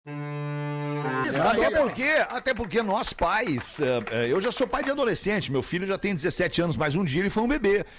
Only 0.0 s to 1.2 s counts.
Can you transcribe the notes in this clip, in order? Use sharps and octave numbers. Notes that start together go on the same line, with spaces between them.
D3
C3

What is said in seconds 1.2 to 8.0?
Isso, até porque, até porque nós pais, eh, eh, eu já sou pai de adolescente, meu filho já tem 17 anos, mas um dia ele foi um bebê.